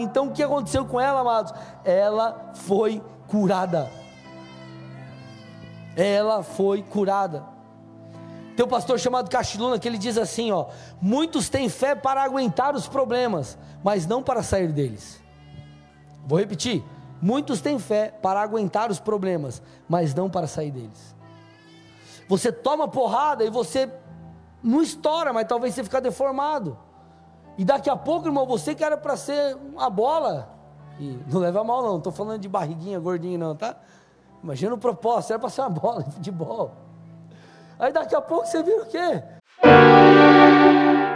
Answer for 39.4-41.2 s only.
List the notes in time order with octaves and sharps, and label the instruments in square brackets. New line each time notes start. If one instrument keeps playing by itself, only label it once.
[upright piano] D3 A#3 B4 [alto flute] D4 [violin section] F#4 G4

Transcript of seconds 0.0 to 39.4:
Então o que aconteceu com ela, amados? Ela foi curada. Ela foi curada. Tem um pastor chamado Castiluna que ele diz assim: ó, muitos têm fé para aguentar os problemas, mas não para sair deles. Vou repetir: muitos têm fé para aguentar os problemas, mas não para sair deles. Você toma porrada e você não estoura, mas talvez você fica deformado. E daqui a pouco, irmão, você que era para ser a bola, e não leva mal não, estou falando de barriguinha, gordinho não, tá? Imagina o propósito, era para ser uma bola de futebol. Aí daqui a pouco você vira o quê?